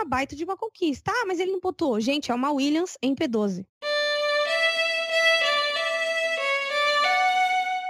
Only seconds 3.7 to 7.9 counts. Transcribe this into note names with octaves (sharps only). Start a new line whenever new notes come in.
D5
E5
E5
D5
E5
C#5
D5
F#5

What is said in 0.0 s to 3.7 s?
baita de uma conquista. Ah, mas ele não pontuou. Gente, é uma Williams em P12.